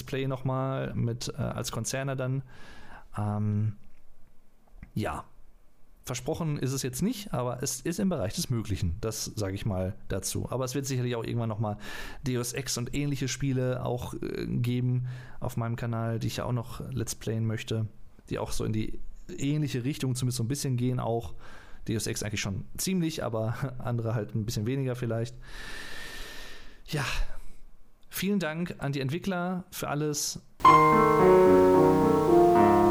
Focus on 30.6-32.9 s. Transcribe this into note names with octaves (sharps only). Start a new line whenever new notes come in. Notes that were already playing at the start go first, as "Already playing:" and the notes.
D#3 C6
A3
F#3
F#2
D#3
A3
F3
G#2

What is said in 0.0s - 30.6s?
Play nochmal mit äh, als Konzerne dann. Ähm, ja, versprochen ist es jetzt nicht, aber es ist im Bereich des Möglichen. Das sage ich mal dazu. Aber es wird sicherlich auch irgendwann nochmal Deus Ex und ähnliche Spiele auch äh, geben auf meinem Kanal, die ich ja auch noch Let's Playen möchte, die auch so in die ähnliche Richtung zumindest so ein bisschen gehen auch. Deus Ex eigentlich schon ziemlich, aber andere halt ein bisschen weniger vielleicht. Ja, vielen Dank an die Entwickler für alles.